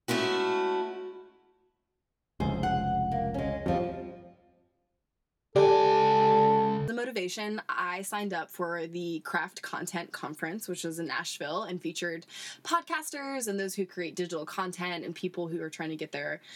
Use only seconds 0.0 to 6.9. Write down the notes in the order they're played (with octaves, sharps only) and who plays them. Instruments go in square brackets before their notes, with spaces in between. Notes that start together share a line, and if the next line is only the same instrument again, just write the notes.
[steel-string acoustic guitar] G#3 A3 C#4 E4 F#4
[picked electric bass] F1 C#2 [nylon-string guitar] G#4 C5
[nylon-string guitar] F#5
A#3
G#3 C#4
[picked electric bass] F2 [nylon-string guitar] F3 G3
[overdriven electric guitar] C#2 G#5 [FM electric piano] G4 D5 [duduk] A4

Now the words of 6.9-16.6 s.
a motivation, I signed up for the Craft Content Conference, which was in Nashville and featured podcasters and those who create digital content and people who are trying to get their,